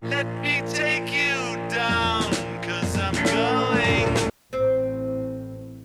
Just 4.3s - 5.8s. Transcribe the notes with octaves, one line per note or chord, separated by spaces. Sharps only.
A1 A2 C4 C5